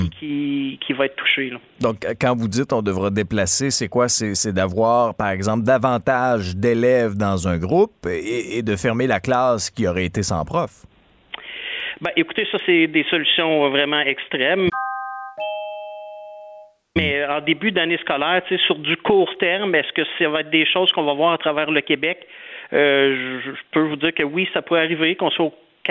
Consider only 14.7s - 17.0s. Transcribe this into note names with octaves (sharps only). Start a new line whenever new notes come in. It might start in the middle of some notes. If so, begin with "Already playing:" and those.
G5 C6 D#6 G6
D#5 G#5 E7 G7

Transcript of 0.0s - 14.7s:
qui, hmm. va être touché. Donc, quand vous dites on devra déplacer, c'est quoi? C'est d'avoir, par exemple, davantage d'élèves dans un groupe et, de fermer la classe qui aurait été sans prof? Ben, écoutez, ça, c'est des solutions vraiment extrêmes, hmm.